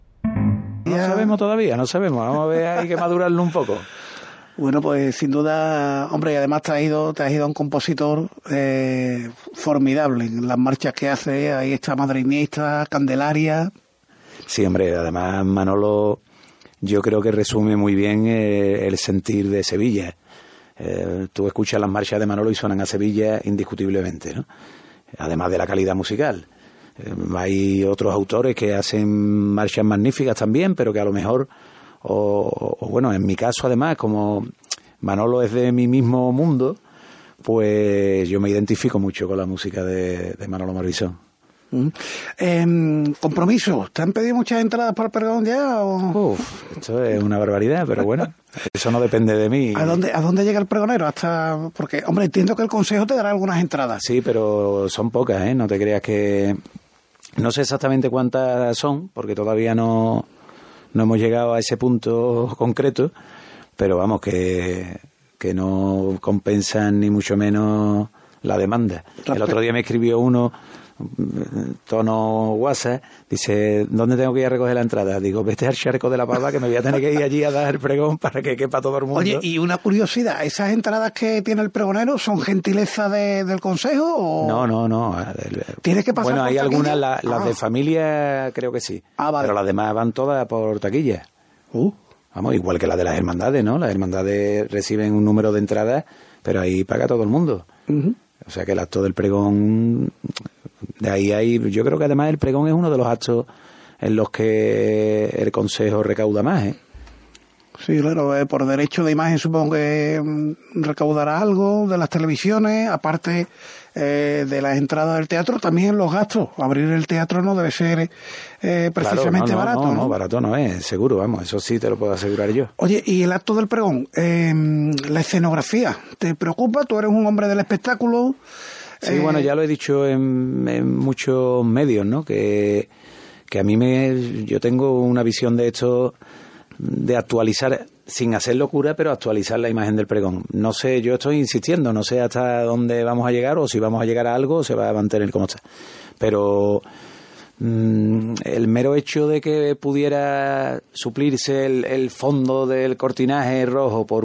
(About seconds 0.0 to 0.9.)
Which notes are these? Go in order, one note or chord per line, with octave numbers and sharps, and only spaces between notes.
A3
G#2 G#3 C4